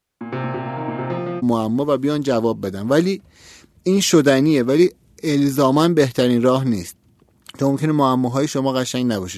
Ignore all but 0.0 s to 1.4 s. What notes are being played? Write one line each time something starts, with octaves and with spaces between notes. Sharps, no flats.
A#2
C3
A#2
C3
A#3
D#3
A#2
C3
F3
F3